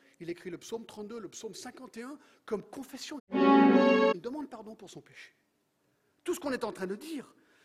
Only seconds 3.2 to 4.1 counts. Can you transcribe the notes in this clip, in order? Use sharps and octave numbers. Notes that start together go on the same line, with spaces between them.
G3 A3 B3 C#4 F#4
A4 C#5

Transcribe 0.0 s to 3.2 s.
Il écrit le psaume 32, le psaume 51 comme confession.